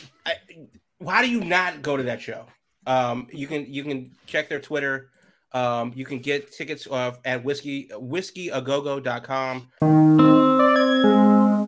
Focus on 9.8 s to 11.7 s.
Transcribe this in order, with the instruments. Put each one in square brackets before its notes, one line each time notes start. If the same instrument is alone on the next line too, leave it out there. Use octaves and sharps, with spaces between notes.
[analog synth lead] D#3
[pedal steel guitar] C4
[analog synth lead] D5
G#6
G#3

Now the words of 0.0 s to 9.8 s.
I, why do you not go to that show? Um, you can you can check their Twitter. Um, you can get tickets uh, at whiskey whiskey.agogo.com.